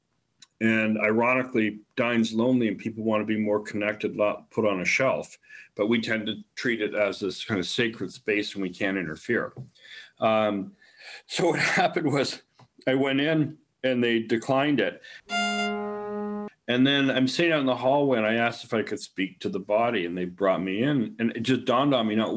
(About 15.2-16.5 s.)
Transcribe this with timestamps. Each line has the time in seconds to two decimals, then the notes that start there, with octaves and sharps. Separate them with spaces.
15.30 G#3 F5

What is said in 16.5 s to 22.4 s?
And then I'm sitting out in the hallway and I asked if I could speak to the body and they brought me in and it just dawned on me not